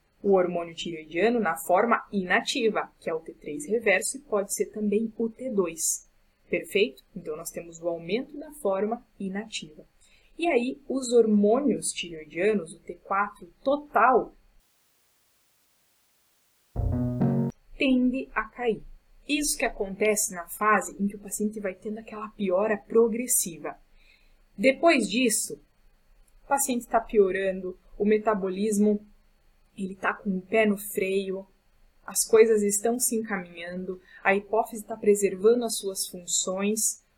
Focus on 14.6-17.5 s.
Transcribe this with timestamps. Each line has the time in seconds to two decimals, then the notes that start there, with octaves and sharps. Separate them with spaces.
16.76 F1 A#1
16.92 B2
17.20 C#3 F#3 A#3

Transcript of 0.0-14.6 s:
o hormônio tireoidiano na forma inativa, que é o T3 reverso e pode ser também o T2. Perfeito? Então, nós temos o aumento da forma inativa. E aí, os hormônios tireoidianos, o T4 total,